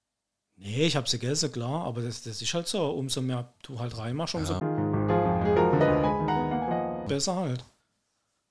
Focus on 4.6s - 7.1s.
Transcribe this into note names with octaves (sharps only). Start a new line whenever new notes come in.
D#3 F4 G#4
G#2
G#1
F3 F4 G#4
F2
G#3 G#4
F3 F#4 A#4
D3
B4 D#5
D2
G#3 G#5 B5
D#3
F#5 A#5
B3
A#3 F#5
G#5
F3 D#5 F#5